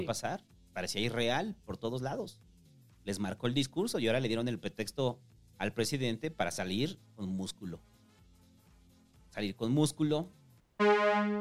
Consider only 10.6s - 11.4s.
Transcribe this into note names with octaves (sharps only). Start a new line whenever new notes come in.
G#3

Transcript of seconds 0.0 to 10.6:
a pasar. Parecía irreal por todos lados. Les marcó el discurso y ahora le dieron el pretexto al presidente para salir con músculo salir con músculo